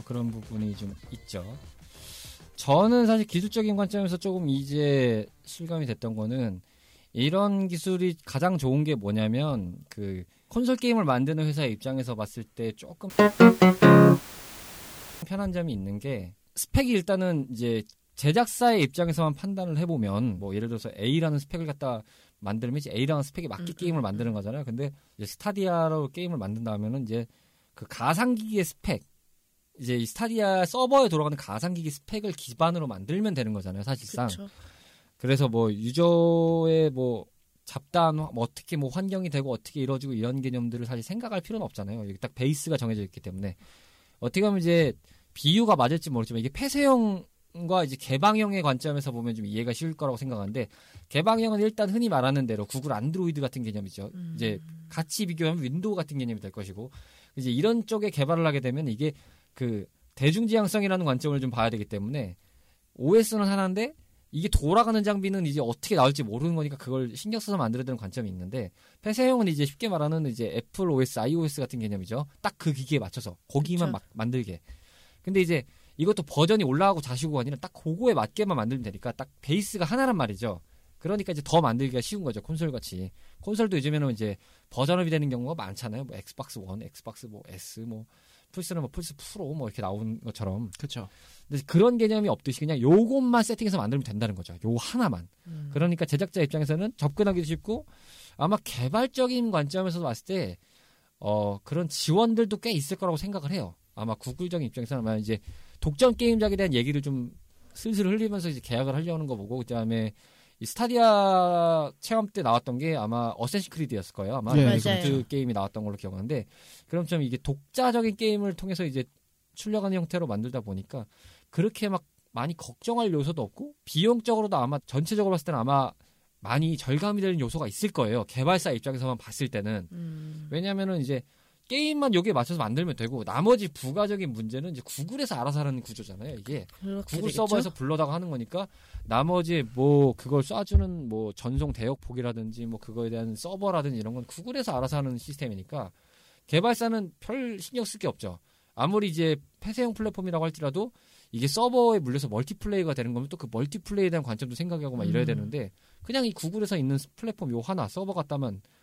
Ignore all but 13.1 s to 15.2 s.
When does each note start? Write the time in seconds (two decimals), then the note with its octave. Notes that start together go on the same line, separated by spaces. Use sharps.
13.19 G#3
13.40 F#3 A#3
13.62 F#3
13.82 C#3 F3 G#3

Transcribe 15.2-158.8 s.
편한 점이 있는 게 스펙이 일단은 이제 제작사의 입장에서만 판단을 해보면 뭐 예를 들어서 A라는 스펙을 갖다 만들면 이제 A라는 스펙에 맞게 음, 게임을 음, 만드는 거잖아요. 근데 이제 스타디아로 게임을 만든다 하면은 이제 그 가상기기의 스펙 이제 이 스타디아 서버에 돌아가는 가상기기 스펙을 기반으로 만들면 되는 거잖아요, 사실상. 그렇죠. 그래서 뭐 유저의 뭐 잡다한 뭐 어떻게 뭐 환경이 되고 어떻게 이루어지고 이런 개념들을 사실 생각할 필요는 없잖아요. 여기 딱 베이스가 정해져 있기 때문에 어떻게 하면 이제 비유가 맞을지 모르지만 이게 폐쇄형 개발형과 이제 개방형의 관점에서 보면 좀 이해가 쉬울 거라고 생각하는데 개방형은 일단 흔히 말하는 대로 구글 안드로이드 같은 개념이죠. 이제 같이 비교하면 윈도우 같은 개념이 될 것이고 이제 이런 쪽에 개발을 하게 되면 이게 그 대중지향성이라는 관점을 좀 봐야 되기 때문에 OS는 하나인데 이게 돌아가는 장비는 이제 어떻게 나올지 모르는 거니까 그걸 신경 써서 만들어야 되는 관점이 있는데 폐쇄형은 이제 쉽게 말하는 이제 애플 OS, iOS 같은 개념이죠. 딱 그 기기에 맞춰서 거기만. 막 만들게. 근데 이제 이것도 버전이 올라가고 자시고가 아니라 딱 그거에 맞게만 만들면 되니까 딱 베이스가 하나란 말이죠. 그러니까 이제 더 만들기가 쉬운 거죠. 콘솔 같이. 콘솔도 요즘에는 이제 버전업이 되는 경우가 많잖아요. 뭐 엑스박스 1, 엑스박스 뭐 S, 뭐 플스는 뭐 플스 프로 뭐 이렇게 나오는 것처럼. 그렇죠. 근데 그런 개념이 없듯이 그냥 요것만 세팅해서 만들면 된다는 거죠. 요 하나만. 그러니까 제작자 입장에서는 접근하기도 쉽고 아마 개발적인 관점에서 봤을 때 어, 그런 지원들도 꽤 있을 거라고 생각을 해요. 아마 구글적인 입장에서는 아마 이제 독점 게임작에 대한 얘기를 좀 슬슬 흘리면서 이제 계약을 하려는 거 보고 그다음에 이 스타디아 체험 때 나왔던 게 아마 어센시 크리드였을 거예요. 아마 네, 마이크로소프트 맞아요. 게임이 나왔던 걸로 기억하는데 그럼 좀 이게 독자적인 게임을 통해서 이제 출력하는 형태로 만들다 보니까 그렇게 막 많이 걱정할 요소도 없고 비용적으로도 아마 전체적으로 봤을 때는 아마 많이 절감이 되는 요소가 있을 거예요. 개발사 입장에서만 봤을 때는 음. 왜냐면은 이제 게임만 여기에 맞춰서 만들면 되고 나머지 부가적인 문제는 이제 구글에서 알아서 하는 구조잖아요. 이게 구글 되겠죠? 서버에서 불러다가 하는 거니까 나머지 뭐 그걸 쏴주는 뭐 전송 대역폭이라든지 뭐 그거에 대한 서버라든지 이런 건 구글에서 알아서 하는 시스템이니까 개발사는 별 신경 쓸 게 없죠. 아무리 이제 폐쇄형 플랫폼이라고 할지라도 이게 서버에 물려서 멀티플레이가 되는 거면 또 그 멀티플레이에 대한 관점도 생각하고 막 이래야 음. 되는데 그냥 이 구글에서 있는 플랫폼 요 하나 서버 같다면